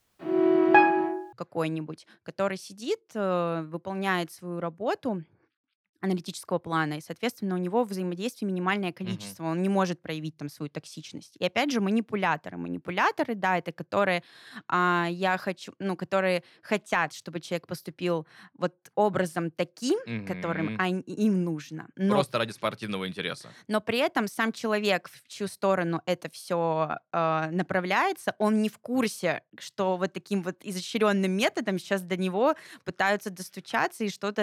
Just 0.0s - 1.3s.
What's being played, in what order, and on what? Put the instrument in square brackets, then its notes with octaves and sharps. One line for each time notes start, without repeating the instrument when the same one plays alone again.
[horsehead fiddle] E4 F#4
[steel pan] G#5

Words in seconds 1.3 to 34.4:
какой-нибудь, который сидит, э, выполняет свою работу, аналитического плана, и, соответственно, у него взаимодействие минимальное количество, угу. он не может проявить там свою токсичность. И опять же, манипуляторы. Манипуляторы, да, это которые а, я хочу, ну, которые хотят, чтобы человек поступил вот образом таким, угу. которым они, им нужно. Но, Просто ради спортивного интереса. Но при этом сам человек, в чью сторону это все э, а, направляется, он не в курсе, что вот таким вот изощренным методом сейчас до него пытаются достучаться и что-то